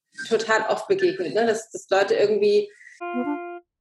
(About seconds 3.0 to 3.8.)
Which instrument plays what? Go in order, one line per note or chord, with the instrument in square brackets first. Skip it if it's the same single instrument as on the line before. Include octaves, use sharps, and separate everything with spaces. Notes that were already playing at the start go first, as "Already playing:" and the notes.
Already playing: [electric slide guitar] F4
[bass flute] B3
D4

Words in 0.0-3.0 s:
total oft begegnet, ne? dass, dass Leute irgendwie